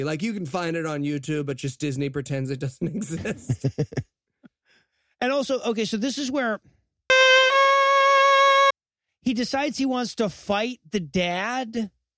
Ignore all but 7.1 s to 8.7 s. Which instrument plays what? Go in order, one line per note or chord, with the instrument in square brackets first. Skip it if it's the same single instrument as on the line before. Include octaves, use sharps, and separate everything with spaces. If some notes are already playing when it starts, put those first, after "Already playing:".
Already playing: [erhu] C5
C#5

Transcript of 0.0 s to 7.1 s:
Like you can find it on YouTube, but just Disney pretends it doesn't exist. And also, okay, so this is where